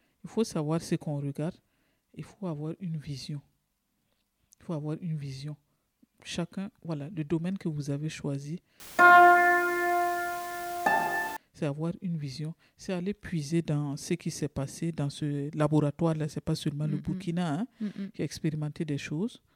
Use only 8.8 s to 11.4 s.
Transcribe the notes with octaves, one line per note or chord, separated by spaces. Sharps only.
F4
A5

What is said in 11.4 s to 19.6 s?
c'est avoir une vision, c'est aller puiser dans ce qui s'est passé dans ce laboratoire-là. C'est pas seulement le Burkina hein, qui a expérimenté des choses.